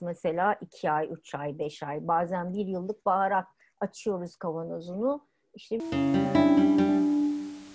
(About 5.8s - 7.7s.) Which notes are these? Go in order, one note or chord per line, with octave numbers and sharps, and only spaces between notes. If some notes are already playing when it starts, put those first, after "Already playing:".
Already playing: E4
C#3
G3
C#4
D4 E4
G3
G3
D4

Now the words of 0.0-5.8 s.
mesela iki ay, üç ay, beş ay. Bazen bir yıllık baharat açıyoruz kavanozunu. İşte